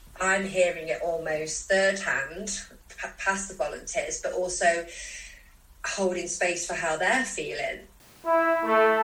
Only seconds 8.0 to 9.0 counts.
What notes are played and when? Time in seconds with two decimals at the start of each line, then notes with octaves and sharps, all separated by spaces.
8.24 E4
8.64 A3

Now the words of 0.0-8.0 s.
I'm hearing it almost third hand past the volunteers, but also holding space for how they're feeling.